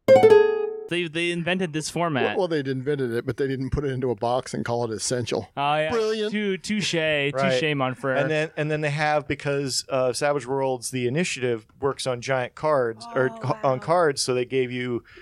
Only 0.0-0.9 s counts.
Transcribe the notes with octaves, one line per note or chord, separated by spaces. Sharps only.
C5
F#5
A4
G#4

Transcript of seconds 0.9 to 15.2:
They they invented this format. well, they invented it, but they didn't put it into a box and call it essential. oh, yeah. brilliant. Tou- Touche. Right. Touche, Monfrere. and then and then they have because uh, Savage Worlds the initiative works on giant cards or Oh, ca- wow. on cards, so they gave you